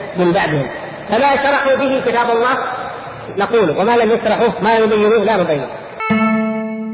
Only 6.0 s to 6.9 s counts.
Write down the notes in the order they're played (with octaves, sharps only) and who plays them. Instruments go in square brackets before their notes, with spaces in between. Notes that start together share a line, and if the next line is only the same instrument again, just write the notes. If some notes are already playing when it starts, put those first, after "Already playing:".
Already playing: [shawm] A4
[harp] A3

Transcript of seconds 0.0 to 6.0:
من بعدهم. فما شرحوا به كتاب الله؟ نقول وما لم يشرحوه ما يبينوه لا نبين